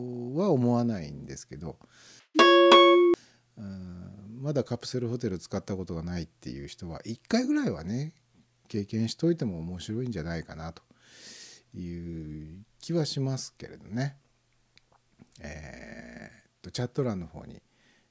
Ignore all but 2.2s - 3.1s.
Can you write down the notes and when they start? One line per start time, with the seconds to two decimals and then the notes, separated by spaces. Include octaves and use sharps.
2.35 D#4
2.39 F4 C#5
2.72 C#6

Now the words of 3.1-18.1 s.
うんまだカプセルホテル使ったことがないっていう人は1回ぐらいはね 経験しといても面白いんじゃないかなという気はしますけれどね。えーっとチャット欄の方に